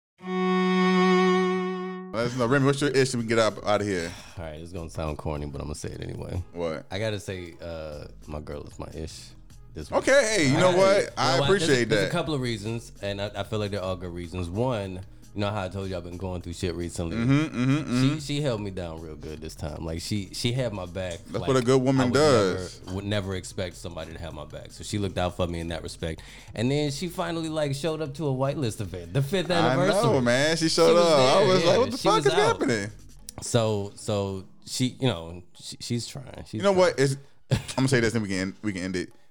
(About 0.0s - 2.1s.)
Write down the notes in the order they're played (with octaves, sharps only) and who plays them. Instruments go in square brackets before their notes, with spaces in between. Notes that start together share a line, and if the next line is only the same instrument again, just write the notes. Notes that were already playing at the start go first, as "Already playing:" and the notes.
[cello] F#3 F#4